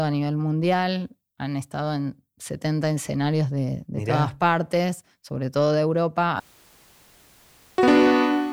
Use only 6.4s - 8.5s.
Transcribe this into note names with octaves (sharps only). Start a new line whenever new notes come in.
B3 D4 F#4